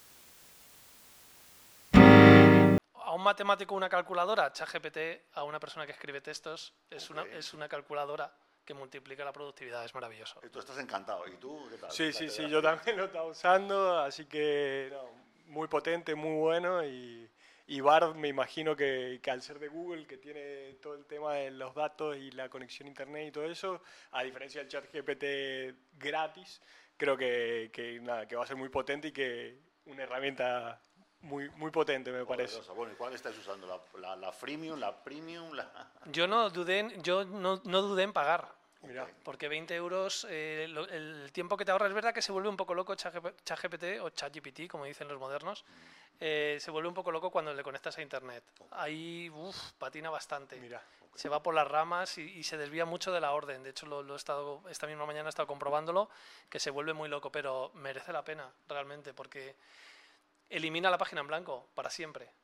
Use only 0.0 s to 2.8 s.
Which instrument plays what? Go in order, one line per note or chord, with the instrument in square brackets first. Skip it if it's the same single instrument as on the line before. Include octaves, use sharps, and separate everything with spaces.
[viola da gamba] G#2 D#3 G3 [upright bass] F#3 C4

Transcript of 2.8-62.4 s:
a un matemático una calculadora, ChatGPT, a una persona que escribe textos, es, una, Ok. es una calculadora que multiplica la productividad. Es maravilloso. Y tú estás encantado. ¿Y tú qué tal? Sí, ¿Qué sí, sí, yo también lo estaba usando, así que no, muy potente, muy bueno y, y Bard me imagino que, que al ser de Google, que tiene todo el tema de los datos y la conexión a internet y todo eso, a diferencia del chat GPT gratis, creo que, que, nada, que va a ser muy potente y que una herramienta muy, muy potente me parece. Poderosa. Bueno, ¿y cuál estáis usando? ¿La, la, la freemium, la premium? La... Yo no dudé, en- yo no, no dudé en pagar. Mira. Porque 20 euros, eh, lo- el tiempo que te ahorra, es verdad que se vuelve un poco loco ChatGP ChatGPT o ChatGPT, como dicen los modernos, eh, se vuelve un poco loco cuando le conectas a Internet. Ahí, uff, patina bastante. mira. Se va por las ramas y, y se desvía mucho de la orden. De hecho, lo, lo he estado, esta misma mañana he estado comprobándolo, que se vuelve muy loco, pero merece la pena realmente, porque elimina la página en blanco para siempre.